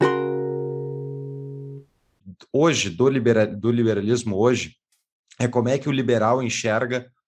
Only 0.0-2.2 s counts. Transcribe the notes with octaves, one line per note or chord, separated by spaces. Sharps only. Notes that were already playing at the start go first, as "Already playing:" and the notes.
C#3 F#4 A#4 C6